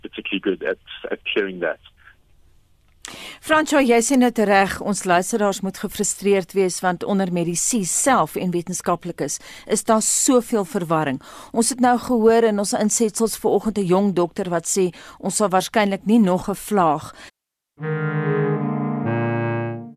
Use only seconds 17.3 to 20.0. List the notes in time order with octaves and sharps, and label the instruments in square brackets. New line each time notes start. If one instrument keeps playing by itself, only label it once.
[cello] D3 G#3 [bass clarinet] D#3 [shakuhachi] A#4
[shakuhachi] G#4
A#3
[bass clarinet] A#2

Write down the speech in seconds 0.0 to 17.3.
particularly good at, at clearing that. Franco, jy sê net reg, ons luisteraars moet gefrustreerd wees want onder medisy self en wetenskaplikes is daar soveel verwarring. Ons het nou gehoor in ons insetsels vanoggend 'n jong dokter wat sê ons sal waarskynlik nie nog 'n vlaag